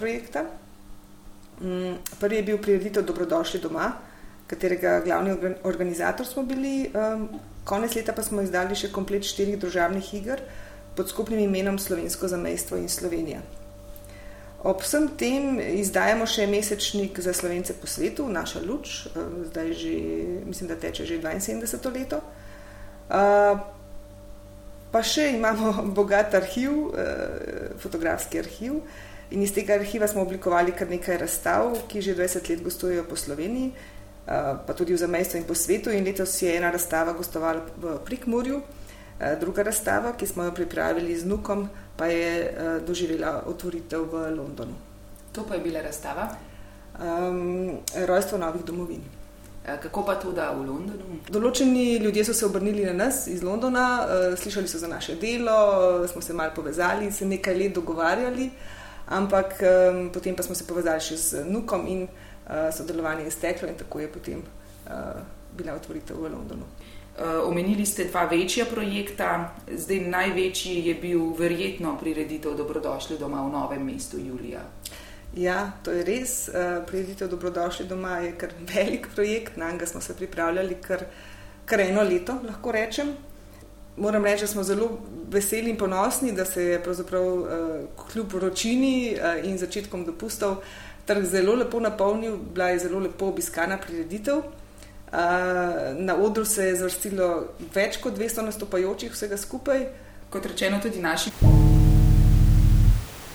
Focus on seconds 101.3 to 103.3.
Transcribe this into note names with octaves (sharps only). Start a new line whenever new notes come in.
D#1 G#2 D3